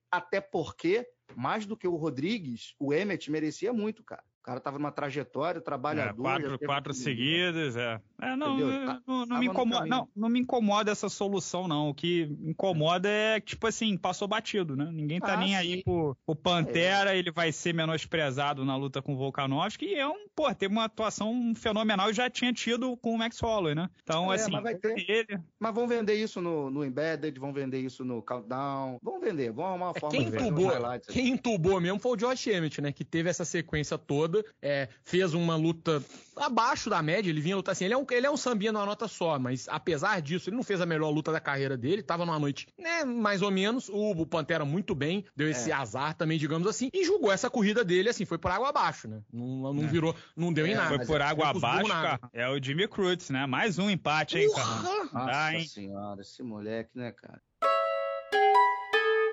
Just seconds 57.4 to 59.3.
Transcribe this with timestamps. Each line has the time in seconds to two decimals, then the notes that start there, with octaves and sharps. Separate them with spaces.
57.62 C#5 E5
58.32 G#4 G5
58.55 B5
58.93 A4 G#5 D#6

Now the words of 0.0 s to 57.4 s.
Até porque, mais do que o Rodrigues, o Emmett merecia muito, cara cara tava numa trajetória, trabalhador. É, quatro, quatro seguidas, é. é não, tá, não, não, me incomoda, não, não me incomoda essa solução, não. O que incomoda é que, tipo assim, passou batido, né? Ninguém tá ah, nem sim. aí pro, o Pantera, é. ele vai ser menosprezado na luta com o Volkanovski, e é um, pô, teve uma atuação fenomenal e já tinha tido com o Max Holloway, né? Então, é, assim, mas, vai ter. Ele... mas vão vender isso no, no Embedded, vão vender isso no Countdown, vão vender, vão arrumar uma é, forma quem de entubou, Quem entubou mesmo foi o Josh Emmett, né? Que teve essa sequência toda é, fez uma luta abaixo da média, ele vinha lutar assim, ele é um, ele é um sambinha numa nota só, mas apesar disso, ele não fez a melhor luta da carreira dele, tava numa noite, né, mais ou menos, o, o Pantera muito bem, deu esse é. azar também, digamos assim, e julgou essa corrida dele, assim, foi por água abaixo, né, não, não é. virou, não deu em é, nada. Foi por água abaixo, cara, é o Jimmy Cruz, né, mais um empate, hein, cara. Nossa tá, hein? senhora, esse moleque, né, cara?